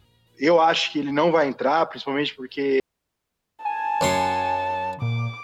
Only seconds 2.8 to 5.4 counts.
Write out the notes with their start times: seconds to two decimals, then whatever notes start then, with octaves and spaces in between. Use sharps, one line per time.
3.65 G#5 A5
4.01 F#2 F#3 C6
5.02 A#2 D6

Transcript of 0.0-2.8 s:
Eu acho que ele não vai entrar, principalmente porque